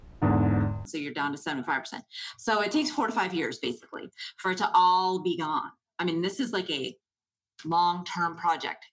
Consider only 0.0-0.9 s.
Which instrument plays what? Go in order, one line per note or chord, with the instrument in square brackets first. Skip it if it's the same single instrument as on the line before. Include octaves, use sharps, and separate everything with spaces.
[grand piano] E2 G#2 D3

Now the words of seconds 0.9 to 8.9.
So you're down to 75%. So it takes four to five years basically for it to all be gone. I mean, this is like a long term project.